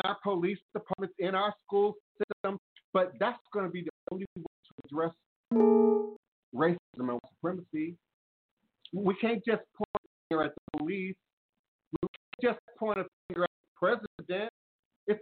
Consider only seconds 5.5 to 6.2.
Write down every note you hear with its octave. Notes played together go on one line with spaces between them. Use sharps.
A#3 G#4 A4